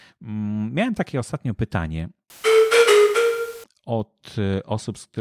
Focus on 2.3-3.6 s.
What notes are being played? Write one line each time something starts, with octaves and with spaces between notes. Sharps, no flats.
A4
A#4
G#4
A#4